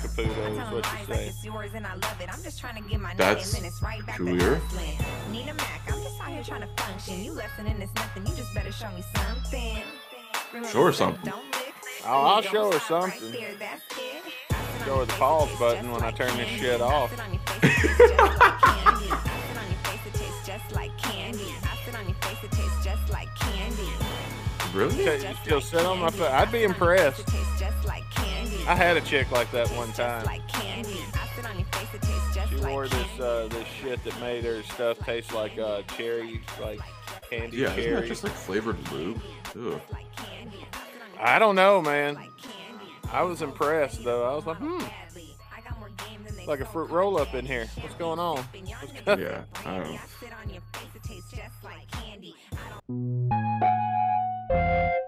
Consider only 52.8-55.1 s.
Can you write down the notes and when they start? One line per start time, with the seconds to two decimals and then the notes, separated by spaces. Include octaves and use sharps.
52.89 B2
53.31 A2 G#5
53.61 F#5
54.50 G1 E2 C5 F5